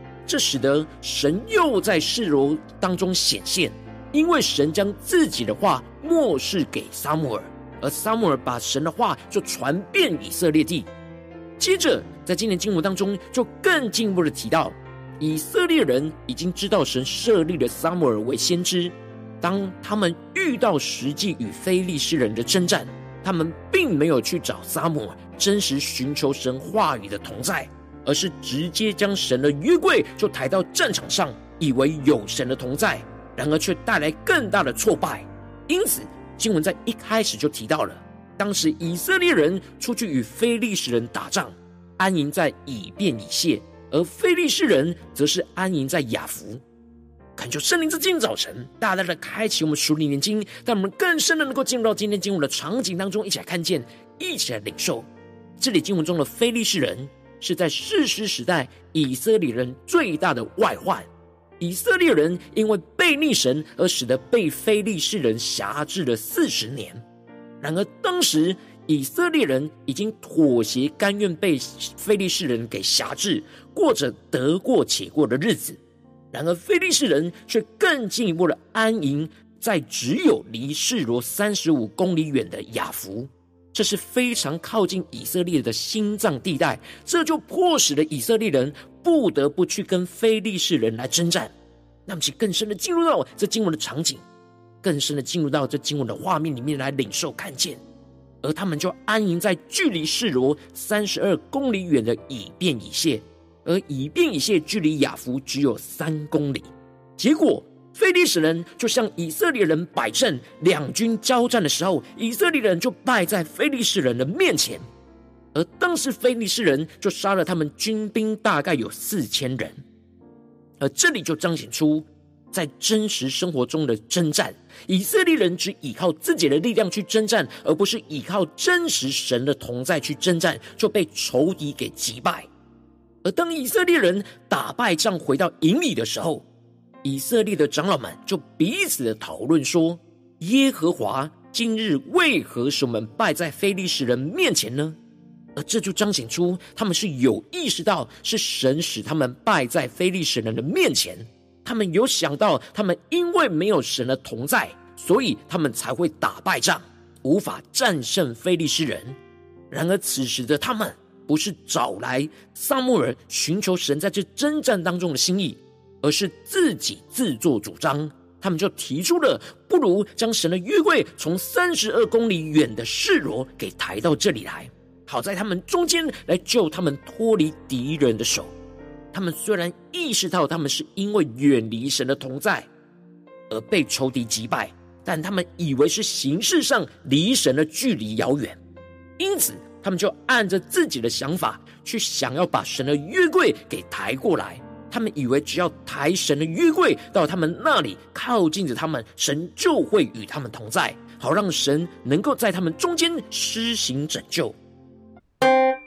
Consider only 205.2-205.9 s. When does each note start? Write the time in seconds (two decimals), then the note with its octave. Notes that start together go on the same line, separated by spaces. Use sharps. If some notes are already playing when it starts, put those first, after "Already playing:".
205.42 C4